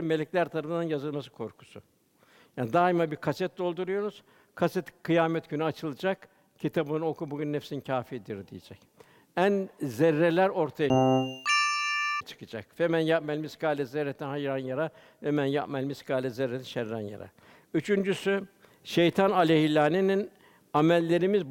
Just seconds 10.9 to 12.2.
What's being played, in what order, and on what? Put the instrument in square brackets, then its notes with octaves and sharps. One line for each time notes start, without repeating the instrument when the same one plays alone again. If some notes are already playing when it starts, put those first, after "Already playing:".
Already playing: [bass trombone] C3 [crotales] F7
[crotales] D6 A6 D7 F7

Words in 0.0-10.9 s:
melekler tarafından yazılması korkusu. Yani daima bir kaset dolduruyoruz. Kaset kıyamet günü açılacak. Kitabını oku bugün nefsin kâfidir diyecek. En zerreler ortaya